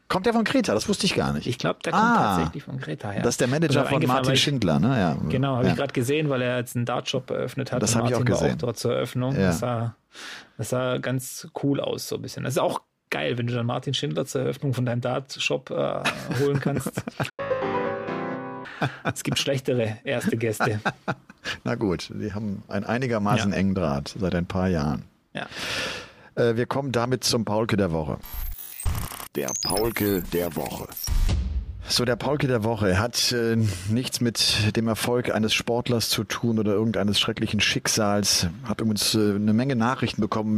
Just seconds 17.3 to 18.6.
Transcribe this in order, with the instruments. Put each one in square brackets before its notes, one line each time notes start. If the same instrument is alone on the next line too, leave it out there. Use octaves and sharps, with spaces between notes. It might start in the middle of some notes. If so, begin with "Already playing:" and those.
[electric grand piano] G#1 [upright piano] C#5
[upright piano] C5
[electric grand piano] G2 D3 F3 A#3 [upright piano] G4
[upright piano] B4
[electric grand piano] A2 [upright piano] C#5
[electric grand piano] E3 G3 C4 F4
C3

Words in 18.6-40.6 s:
es gibt schlechtere erste Gäste. Na gut, die haben einen einigermaßen ja. engen Draht seit ein paar Jahren. Ja. Äh, wir kommen damit zum Paulke der Woche. Der Paulke der Woche. So, der Paulke der Woche hat äh, nichts mit dem Erfolg eines Sportlers zu tun oder irgendeines schrecklichen Schicksals. Habe übrigens äh, eine Menge Nachrichten bekommen.